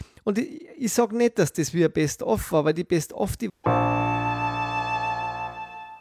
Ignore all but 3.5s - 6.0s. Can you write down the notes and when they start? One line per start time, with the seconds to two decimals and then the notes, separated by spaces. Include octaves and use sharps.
3.66 A#1 A5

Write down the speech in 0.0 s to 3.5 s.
Und ich, ich sage nicht, dass das wie ein Best-of war, weil die Best-of, die